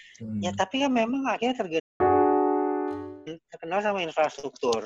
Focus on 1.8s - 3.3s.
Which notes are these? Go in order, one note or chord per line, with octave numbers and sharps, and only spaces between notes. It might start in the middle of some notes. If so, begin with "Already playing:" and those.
D4 F#4 G#4